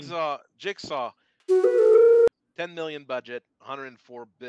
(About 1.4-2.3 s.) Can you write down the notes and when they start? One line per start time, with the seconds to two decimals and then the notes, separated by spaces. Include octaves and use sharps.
1.49 F#4
1.64 B4
1.79 A4
1.93 A#4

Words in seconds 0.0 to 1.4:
Jigsaw, Jigsaw,